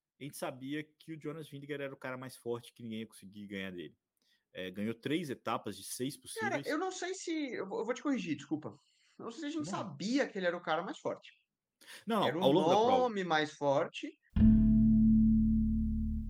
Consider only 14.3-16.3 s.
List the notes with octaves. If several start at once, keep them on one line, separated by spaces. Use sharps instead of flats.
D1 A3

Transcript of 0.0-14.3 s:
a gente sabia que o Jonas Vingegaard era o cara mais forte, que ninguém ia conseguir ganhar dele. É, ganhou três etapas de seis possíveis. Cara, eu não sei se. Eu vou te corrigir, desculpa. Não sei se a gente não. sabia que ele era o cara mais forte. Não, era o nome mais forte,